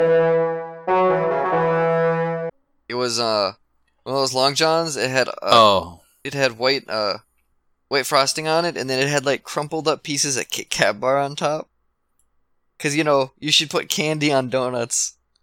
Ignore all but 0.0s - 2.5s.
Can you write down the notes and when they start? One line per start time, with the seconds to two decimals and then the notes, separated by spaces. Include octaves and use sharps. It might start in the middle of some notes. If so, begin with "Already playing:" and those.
Already playing: E3
0.88 F#3
1.09 E3
1.31 C#3
1.44 F#3
1.52 E3